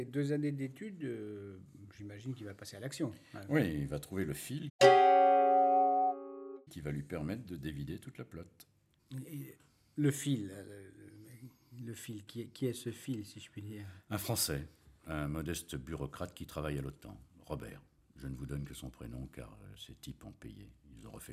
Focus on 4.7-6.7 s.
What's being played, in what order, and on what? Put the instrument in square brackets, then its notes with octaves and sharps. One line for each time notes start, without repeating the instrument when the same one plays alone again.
[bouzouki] C#4 G4 G#4 [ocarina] F#5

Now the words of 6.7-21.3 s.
qui va lui permettre de dévider toute la plotte. Le fil, euh, le, le fil, qui est, qui est ce fil, si je puis dire? Un Français, un modeste bureaucrate qui travaille à l'OTAN, Robert. Je ne vous donne que son prénom car euh, ces types ont payé. Ils ont refait